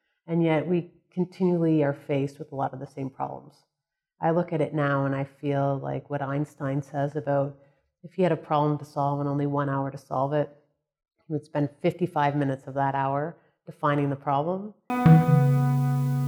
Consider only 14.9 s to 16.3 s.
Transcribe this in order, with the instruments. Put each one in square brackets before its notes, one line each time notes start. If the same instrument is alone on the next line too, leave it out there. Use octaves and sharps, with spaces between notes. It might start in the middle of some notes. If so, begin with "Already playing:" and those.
Already playing: [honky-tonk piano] B3
[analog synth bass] E3
C#3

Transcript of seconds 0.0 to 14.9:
And yet we continually are faced with a lot of the same problems. I look at it now and I feel like what Einstein says about if he had a problem to solve and only one hour to solve it, he would spend 55 minutes of that hour defining the problem